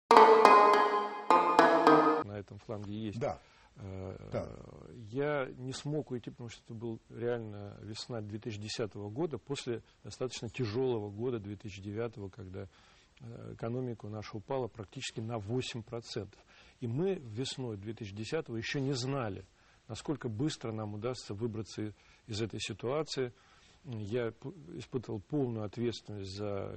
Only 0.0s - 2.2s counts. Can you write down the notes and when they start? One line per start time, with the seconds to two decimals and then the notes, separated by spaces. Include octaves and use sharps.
0.11 A#3
0.17 A3
0.45 G#3
0.73 G#3
1.30 F3
1.59 E3
1.87 D#3